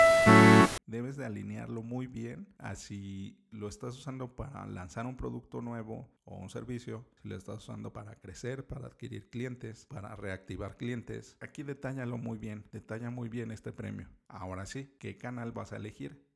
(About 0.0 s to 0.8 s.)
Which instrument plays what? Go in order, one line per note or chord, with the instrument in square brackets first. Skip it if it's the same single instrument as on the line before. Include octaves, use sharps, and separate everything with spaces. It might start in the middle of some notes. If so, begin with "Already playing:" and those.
Already playing: [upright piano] E5
[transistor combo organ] A2 F#3 A3 C#4 E4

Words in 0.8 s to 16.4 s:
Debes de alinearlo muy bien así lo estás usando para lanzar un producto nuevo o un servicio, si lo estás usando para crecer, para adquirir clientes, para reactivar clientes. Aquí detállalo muy bien, detalla muy bien este premio. Ahora sí, ¿qué canal vas a elegir?